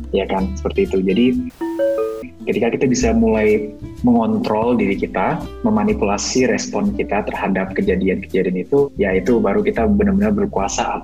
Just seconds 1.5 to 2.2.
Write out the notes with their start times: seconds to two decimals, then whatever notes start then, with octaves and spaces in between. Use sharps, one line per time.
1.61 E4
1.79 C#5
1.98 A4